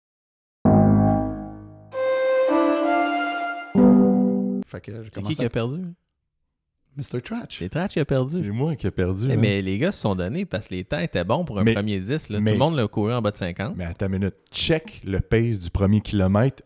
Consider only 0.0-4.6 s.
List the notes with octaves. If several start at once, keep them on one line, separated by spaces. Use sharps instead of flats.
G#1
C5
D4 E4
F5
G3 B3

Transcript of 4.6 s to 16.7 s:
Fait que qui qui a perdu? Mr. Trash. C'est Trash qui a perdu. C'est moi qui ai perdu. Eh, hein. mais les gars se sont donnés parce que les temps étaient bons pour un Mais- premier 10. Là. mais- Tout le monde l'a couru en bas de 50. Mais attends une minute. Check le pace du premier kilomètre.